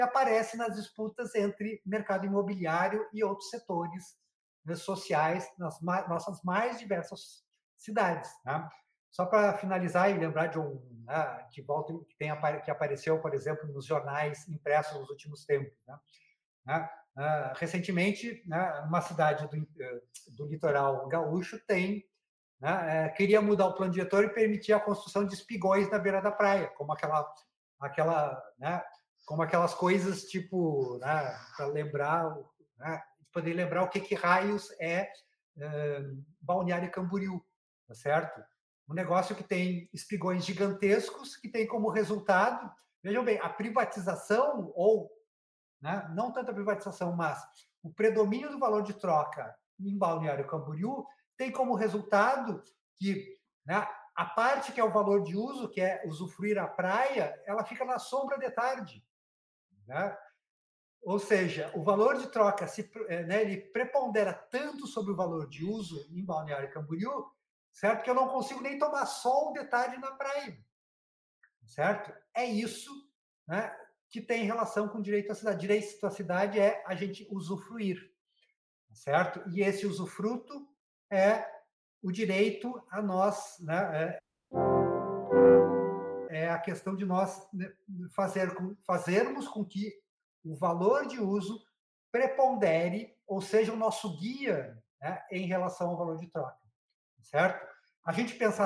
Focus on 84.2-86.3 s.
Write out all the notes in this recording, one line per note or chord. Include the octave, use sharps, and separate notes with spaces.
F2 C3 G3 C4 F4
G2 F3 C4 G4 B4